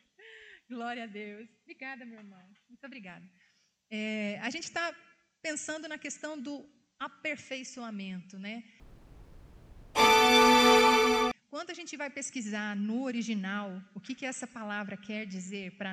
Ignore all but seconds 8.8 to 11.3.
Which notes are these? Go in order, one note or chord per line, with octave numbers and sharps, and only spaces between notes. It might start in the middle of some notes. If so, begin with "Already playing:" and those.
B3 A4 D6